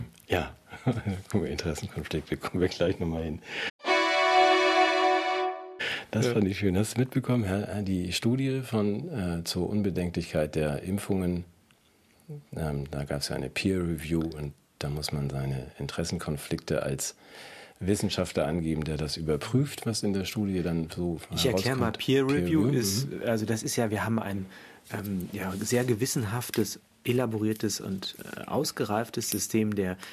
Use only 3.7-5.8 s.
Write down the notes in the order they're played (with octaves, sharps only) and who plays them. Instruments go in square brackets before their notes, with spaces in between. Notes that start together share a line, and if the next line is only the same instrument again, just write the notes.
[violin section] E4 F#4 D5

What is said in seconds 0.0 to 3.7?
ja. Guck mal, Interessenkonflikte, kommen wir gleich nochmal hin.